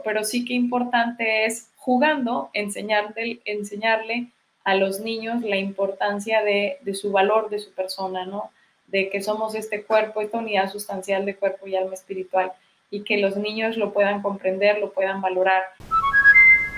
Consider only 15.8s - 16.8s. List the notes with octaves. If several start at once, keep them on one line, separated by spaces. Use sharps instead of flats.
E6
C#6
G#6
G#6
C7